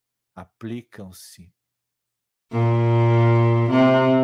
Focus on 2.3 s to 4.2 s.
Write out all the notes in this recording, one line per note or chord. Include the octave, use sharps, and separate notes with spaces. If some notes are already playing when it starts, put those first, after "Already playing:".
A#2
C3